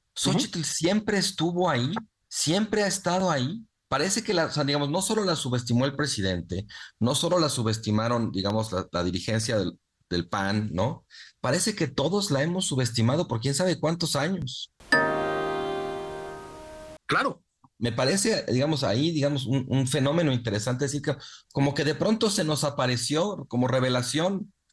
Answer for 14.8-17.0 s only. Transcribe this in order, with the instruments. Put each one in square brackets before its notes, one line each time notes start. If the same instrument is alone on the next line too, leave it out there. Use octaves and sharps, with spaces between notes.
[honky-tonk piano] G#1 A#3 C#4 [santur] D#4 [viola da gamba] F4 G4 [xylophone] A6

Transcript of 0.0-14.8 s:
Xochitl siempre estuvo ahí, siempre ha estado ahí parece que la, o sea, digamos, no solo la subestimó el presidente, no solo la subestimaron, digamos, la, dirigencia del, del, PAN, ¿no? Parece que todos la hemos subestimado por quién sabe cuántos años.